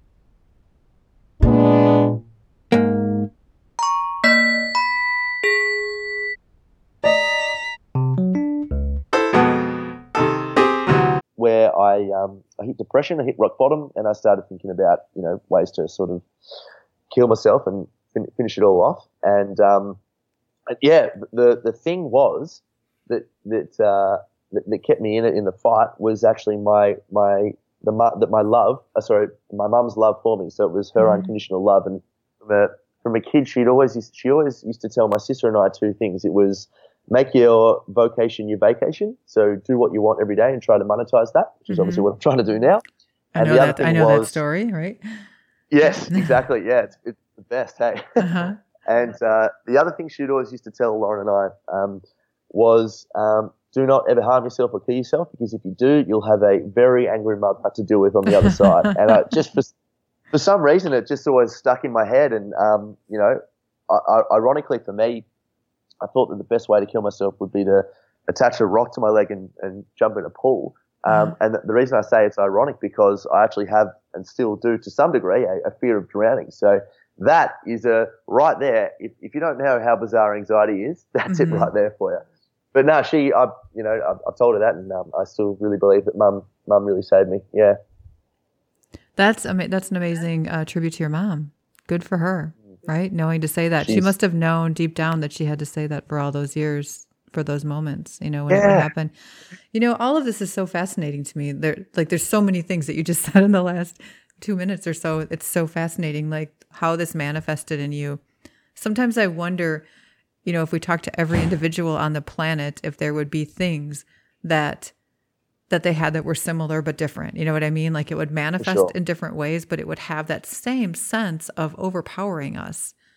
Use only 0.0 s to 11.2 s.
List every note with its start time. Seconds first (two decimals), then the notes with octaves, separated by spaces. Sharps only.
1.42 A#2 G#3 B3 D4
2.72 G#2 A#3
3.79 A#5 C#6
4.24 A#3 D5 D#5 B6
4.75 B5
5.44 G#4 B6
7.04 D5 D#5 A#5 B6
7.95 C3
8.18 F#3
8.35 D4
8.71 C#2
9.13 E4 A4 C5
9.33 F2 B2 G#3 B3 A5
10.15 C3 D#3 A4
10.56 C4 G4 G#4
10.87 D2 C3 E3 F#3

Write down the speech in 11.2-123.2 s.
where I um, I hit depression, I hit rock bottom, and I started thinking about you know ways to sort of kill myself and fin- finish it all off. And um, yeah, the the thing was that that, uh, that, that kept me in it in the fight was actually my my the that my love, uh, sorry, my mum's love for me. So it was her mm-hmm. unconditional love, and from a from a kid, she'd always used, she always used to tell my sister and I two things. It was make your vocation your vacation. So do what you want every day and try to monetize that, which is mm-hmm. obviously what I'm trying to do now. I know, that, I know was, that story, right? Yes, exactly. Yeah, it's, it's the best. Hey. Uh-huh. and uh, the other thing she'd always used to tell Lauren and I um, was um, do not ever harm yourself or kill yourself because if you do, you'll have a very angry mother to deal with on the other side. And I, just for, for some reason, it just always stuck in my head. And, um, you know, I, I, ironically for me, I thought that the best way to kill myself would be to attach a rock to my leg and, and jump in a pool. Um, and the reason I say it's ironic because I actually have and still do to some degree a, a fear of drowning. So that is a right there. If, if you don't know how bizarre anxiety is, that's mm-hmm. it right there for you. But no, she, I, you know, I, have told her that, and um, I still really believe that mum, mum really saved me. Yeah. That's ama- that's an amazing uh, tribute to your mom. Good for her. Right? Knowing to say that she must have known deep down that she had to say that for all those years, for those moments. You know, when yeah. it would happen. You know, all of this is so fascinating to me. There, like, there's so many things that you just said in the last two minutes or so. It's so fascinating, like how this manifested in you. Sometimes I wonder, you know, if we talk to every individual on the planet, if there would be things that that they had that were similar but different. You know what I mean? Like it would manifest sure. in different ways, but it would have that same sense of overpowering us